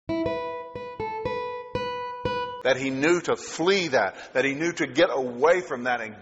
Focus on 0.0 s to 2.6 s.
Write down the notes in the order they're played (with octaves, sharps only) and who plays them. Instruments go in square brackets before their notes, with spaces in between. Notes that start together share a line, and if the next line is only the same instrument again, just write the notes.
[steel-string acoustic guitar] E4
B4
B4
A4
B4
B4
B4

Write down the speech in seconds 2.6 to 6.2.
that he knew to flee that, that he knew to get away from that and